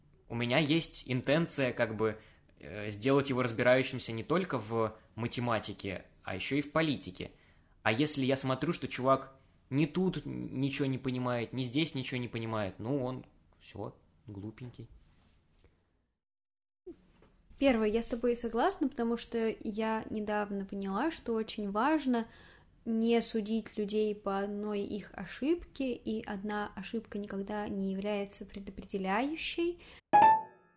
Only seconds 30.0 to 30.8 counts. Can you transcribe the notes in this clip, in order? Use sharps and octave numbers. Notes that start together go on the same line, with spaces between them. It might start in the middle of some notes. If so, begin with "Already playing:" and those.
G#5
A5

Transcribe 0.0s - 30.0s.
у меня есть интенция как бы э, сделать его разбирающимся не только в математике, а еще и в политике. А если я смотрю, что чувак ни тут ничего не понимает, ни здесь ничего не понимает, ну он все, глупенький. Первое, я с тобой согласна, потому что я недавно поняла, что очень важно не судить людей по одной их ошибке, и одна ошибка никогда не является предопределяющей.